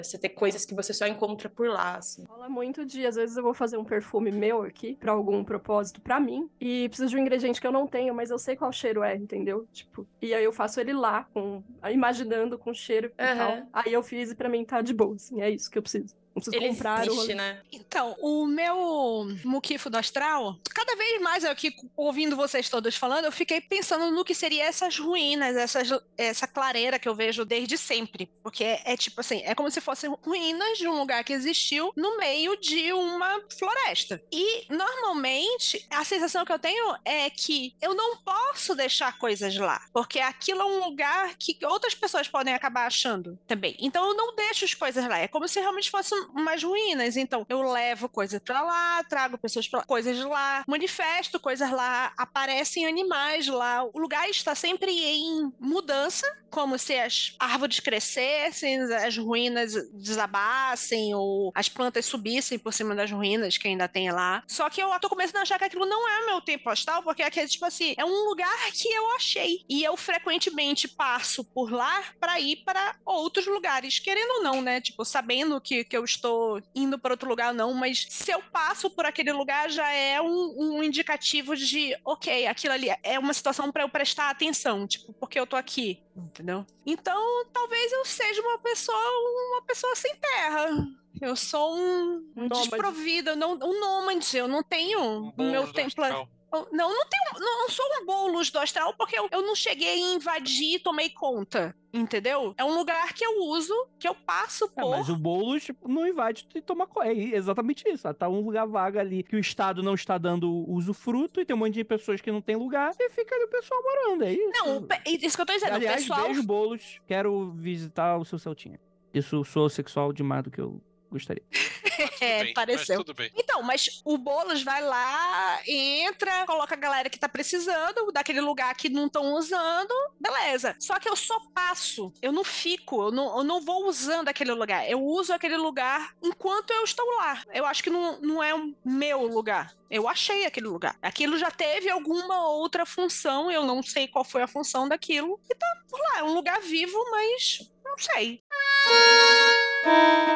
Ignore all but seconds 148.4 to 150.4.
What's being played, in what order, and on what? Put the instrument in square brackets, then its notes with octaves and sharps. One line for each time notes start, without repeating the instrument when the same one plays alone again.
[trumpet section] C#5
[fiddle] A#4 F6
D#4 E4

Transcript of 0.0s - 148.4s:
Você ter coisas que você só encontra por lá, assim. Rola muito de, às vezes eu vou fazer um perfume meu aqui, pra algum propósito pra mim, e preciso de um ingrediente que eu não tenho, mas eu sei qual cheiro é, entendeu? Tipo, e aí eu faço ele lá, com, imaginando com cheiro e Aham. tal. Aí eu fiz e pra mim tá de boa, assim, é isso que eu preciso. Não preciso Ele comprar o existe, rolê. né? Então, o meu muquifo do astral, cada vez mais eu aqui ouvindo vocês todos falando, eu fiquei pensando no que seria essas ruínas, essas, essa clareira que eu vejo desde sempre. Porque é, é tipo assim, é como se fossem ruínas de um lugar que existiu no meio de uma floresta. E normalmente a sensação que eu tenho é que eu não posso deixar coisas lá, porque aquilo é um lugar que outras pessoas podem acabar achando também. Então eu não deixo as coisas lá. É como se realmente fossem umas ruínas. Então eu levo coisas pra lá, trago pessoas pra lá, coisas lá, manifesto coisas lá, aparecem animais lá. O lugar está sempre em mudança, como se as árvores crescessem, as ruínas desabassem ou as plantas subissem por cima das ruínas que ainda tem lá. Só que eu tô começando a achar que aquilo não é meu tempo astral, porque aquele, tipo assim, é um lugar que eu achei. E eu frequentemente passo por lá para ir para outros lugares, querendo ou não, né? Tipo, sabendo que, que eu estou indo para outro lugar não, mas se eu passo por aquele lugar já é um, um indicativo de, ok, aquilo ali é uma situação para eu prestar atenção, tipo, porque eu tô aqui, entendeu? Então, talvez eu seja uma pessoa, uma pessoa sem terra. Eu sou um Um nômade. eu não, um nômade, eu não tenho Um o meu templo. Eu- Não, não tenho, não, não sou um bolos do astral porque eu, eu não cheguei a invadir e tomei conta, entendeu? É um lugar que eu uso, que eu passo É, por. mas o Boulos tipo, não invade e toma É exatamente isso. Tá um lugar vago ali que o Estado não está dando usufruto e tem um monte de pessoas que não tem lugar e fica ali o pessoal morando. É isso. Não, isso que eu tô dizendo, Aliás, o pessoal. beijo, Boulos. Quero visitar o seu Celtinha. Isso sou sexual demais do que eu gostaria. É, bem, pareceu. Mas tudo bem. Então, mas o Boulos vai lá, entra, coloca a galera que tá precisando, daquele lugar que não estão usando, beleza. Só que eu só passo, eu não fico, eu não, eu não vou usando aquele lugar. Eu uso aquele lugar enquanto eu estou lá. Eu acho que não, não é o meu lugar. Eu achei aquele lugar. Aquilo já teve alguma outra função, eu não sei qual foi a função daquilo. E tá por lá, é um lugar vivo, mas não sei.